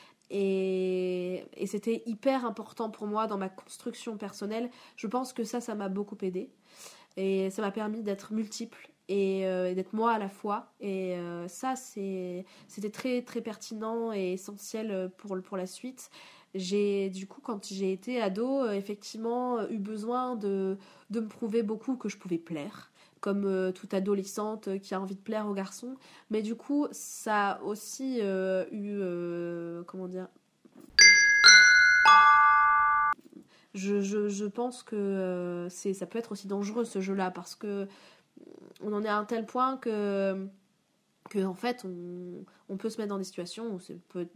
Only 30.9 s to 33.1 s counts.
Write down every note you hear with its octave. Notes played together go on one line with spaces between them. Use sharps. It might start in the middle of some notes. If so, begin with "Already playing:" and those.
G#6 C7
F6 F#6 C7
A5 D6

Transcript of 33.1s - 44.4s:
je, je, je pense que c'est ça peut être aussi dangereux ce jeu-là parce que on en est à un tel point que que en fait on, on, peut se mettre dans des situations où ça peut être